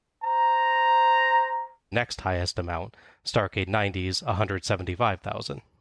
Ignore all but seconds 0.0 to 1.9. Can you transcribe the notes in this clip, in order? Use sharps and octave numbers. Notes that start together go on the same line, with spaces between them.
C5 A#5